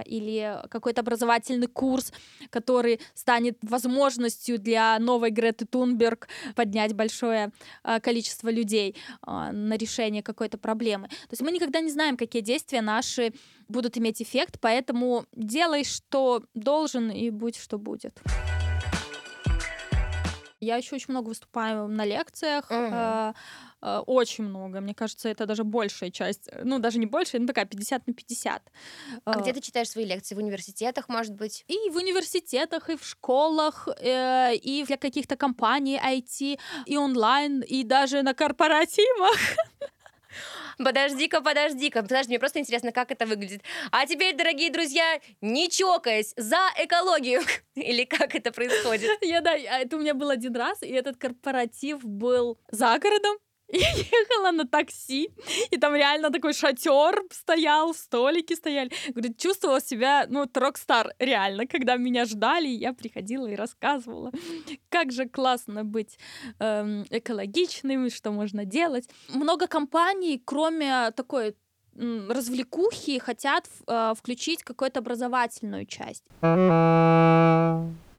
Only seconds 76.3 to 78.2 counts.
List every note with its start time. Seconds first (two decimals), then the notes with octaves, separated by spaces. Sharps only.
76.43 E3
76.56 F#3
76.70 E3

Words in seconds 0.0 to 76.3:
Или какой-то образовательный курс, который станет возможностью для новой Греты Тунберг поднять большое э, количество людей э, на решение какой-то проблемы. То есть мы никогда не знаем, какие действия наши будут иметь эффект, поэтому делай, что должен, и будь, что будет. Я еще очень много выступаю на лекциях. Uh-huh. Э, очень много. Мне кажется, это даже большая часть. Ну, даже не большая, ну такая 50 на 50. А где ты читаешь свои лекции? В университетах, может быть? И в университетах, и в школах, э, и для каких-то компаний IT, и онлайн, и даже на корпоративах. Подожди-ка, подожди-ка. Подожди, мне просто интересно, как это выглядит. А теперь, дорогие друзья, не чокаясь, за экологию. Или как это происходит? Я, да, а это у меня был один раз, и этот корпоратив был за городом, Я ехала на такси, и там реально такой шатер стоял, столики стояли. Говорит, чувствовала себя, ну, рок-стар, реально, когда меня ждали, я приходила и рассказывала, как же классно быть эм, экологичным, что можно делать. Много компаний, кроме такой развлекухи хотят э, включить какую-то образовательную часть.